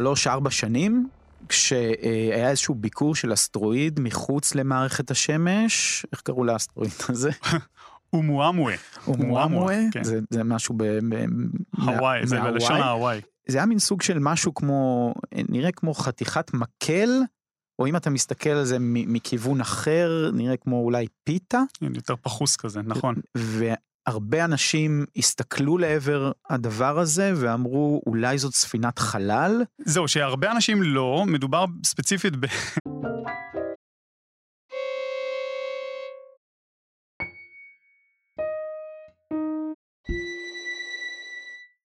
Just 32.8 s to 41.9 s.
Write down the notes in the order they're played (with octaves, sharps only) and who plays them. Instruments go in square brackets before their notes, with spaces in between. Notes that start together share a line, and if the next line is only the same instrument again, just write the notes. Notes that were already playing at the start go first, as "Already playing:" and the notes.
[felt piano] D3 C4
C3 A#3 A4 D#5 F5 F6
F5 F#5 B5 D6 G#6 B6
E4 G4 C5 D5 D#5
[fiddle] C5 C#5
[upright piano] C#7
D#5
D#4
[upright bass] F4 [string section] B6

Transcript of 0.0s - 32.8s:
3-4 שנים, כשהיה איזשהו ביקור של אסטרואיד מחוץ למערכת השמש, איך קראו לאסטרואיד הזה? אומואמואה. אומואמואה, כן. זה משהו ב... הוואי, זה בלשון ההוואי. זה היה מין סוג של משהו כמו, נראה כמו חתיכת מקל, או אם אתה מסתכל על זה מכיוון אחר, נראה כמו אולי פיתה. יותר פחוס כזה, נכון. והרבה אנשים הסתכלו לעבר הדבר הזה ואמרו, אולי זאת ספינת חלל? זהו, שהרבה אנשים לא, מדובר ספציפית